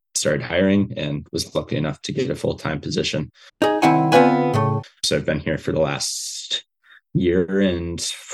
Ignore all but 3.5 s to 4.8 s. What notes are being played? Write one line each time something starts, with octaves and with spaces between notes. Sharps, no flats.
D#4 G#4
C2 D#3 C4 E4 F#5 G#5
D3 B3 C4 F4 B4 G#5
A2 C#3 A3